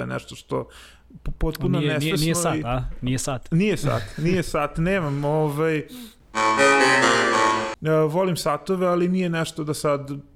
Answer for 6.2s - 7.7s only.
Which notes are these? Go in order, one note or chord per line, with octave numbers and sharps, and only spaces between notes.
A2
C#3
C3
A#2
A2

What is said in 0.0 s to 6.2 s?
je nešto što potpuno nije, nesvesno. Nije, nije sat, a? Nije sat. Nije sat, nije sat, nemam, ovaj, e,